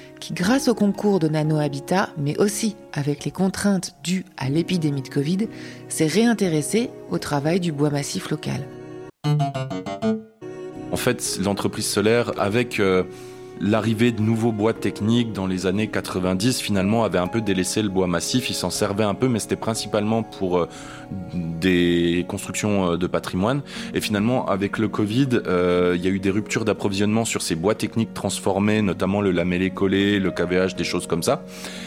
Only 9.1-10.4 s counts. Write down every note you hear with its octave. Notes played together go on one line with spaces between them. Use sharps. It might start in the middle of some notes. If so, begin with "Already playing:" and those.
D3
C#3
C3
F#2
G2
A2